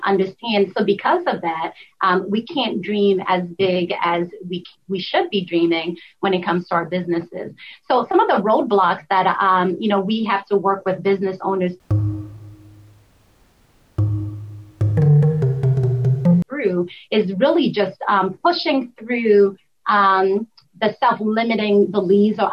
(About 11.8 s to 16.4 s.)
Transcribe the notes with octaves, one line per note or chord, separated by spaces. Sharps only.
G#2
G#2
G#2
D#3
D3
D#3
C3
C3
C3
B2
C3
F3